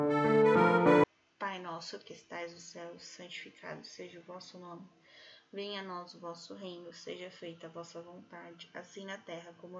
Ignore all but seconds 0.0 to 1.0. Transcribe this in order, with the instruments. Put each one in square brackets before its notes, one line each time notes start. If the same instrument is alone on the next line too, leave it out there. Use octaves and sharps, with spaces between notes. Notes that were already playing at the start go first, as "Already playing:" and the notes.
Already playing: [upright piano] D3
[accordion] A4
[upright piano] A3
[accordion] B4
[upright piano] F3 [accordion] A#4
[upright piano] D3 [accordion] B4